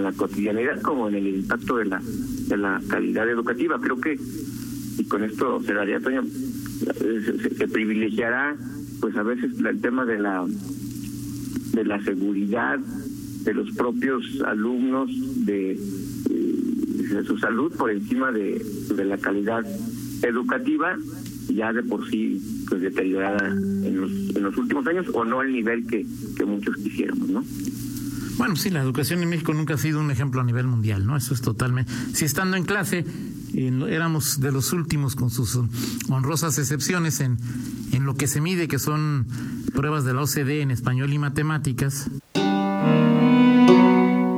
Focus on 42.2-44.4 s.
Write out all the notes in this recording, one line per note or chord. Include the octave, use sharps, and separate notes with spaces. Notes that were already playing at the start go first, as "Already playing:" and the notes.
G3 D4
D#3 A#3 C4
B3
F#3